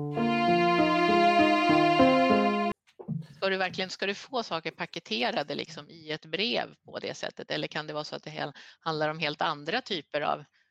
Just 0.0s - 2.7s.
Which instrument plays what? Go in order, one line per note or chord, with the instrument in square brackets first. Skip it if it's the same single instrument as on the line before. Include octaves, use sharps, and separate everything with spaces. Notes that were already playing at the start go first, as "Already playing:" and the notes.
Already playing: [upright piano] D3
[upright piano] A#3 [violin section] F4
[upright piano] F3
D#4
G#3
D#4
D#3
C4
G#3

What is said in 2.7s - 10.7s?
Ska du verkligen ska du få saker paketerade liksom i ett brev på det sättet eller kan det vara så att det handlar om helt andra typer av,